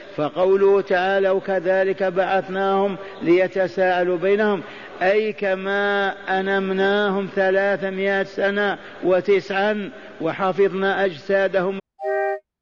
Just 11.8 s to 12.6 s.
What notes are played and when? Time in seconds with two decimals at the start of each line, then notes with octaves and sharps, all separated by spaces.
11.99 G5
12.02 D#5
12.05 G4